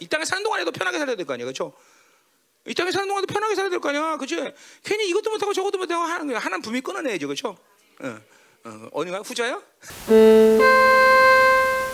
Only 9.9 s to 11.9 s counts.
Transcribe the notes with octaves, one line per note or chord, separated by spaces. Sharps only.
A3
C5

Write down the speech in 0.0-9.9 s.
이 땅에 사는 동안에도 편하게 살아야 될 거 아니야, 그렇죠? 이 땅에 사는 동안도 편하게 살아야 될 거 아니야, 그렇지? 괜히 이것도 못하고 저것도 못하고 하는 거야. 하나는 분명히 끊어내야죠, 그렇죠? 어, 어, 어느 가 후자야?